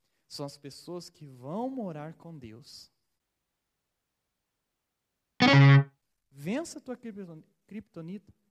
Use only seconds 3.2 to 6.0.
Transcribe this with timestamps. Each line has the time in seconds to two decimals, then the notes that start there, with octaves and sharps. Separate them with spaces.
5.42 B3
5.48 C#4
5.53 C#3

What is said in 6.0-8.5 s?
Vença a tua criptonita